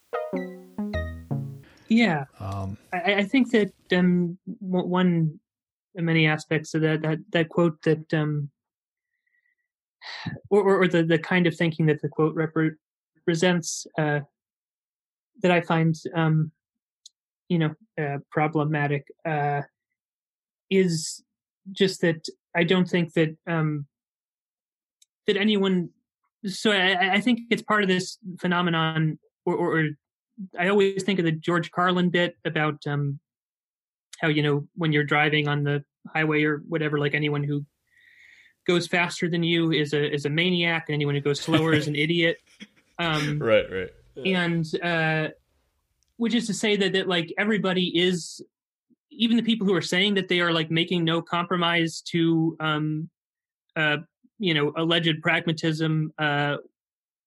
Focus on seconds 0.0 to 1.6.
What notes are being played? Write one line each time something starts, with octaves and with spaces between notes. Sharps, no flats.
A#4 B4 D#5 F5
F#3 C4 B6
G#3
E2 D#5 A#6
A2 C#3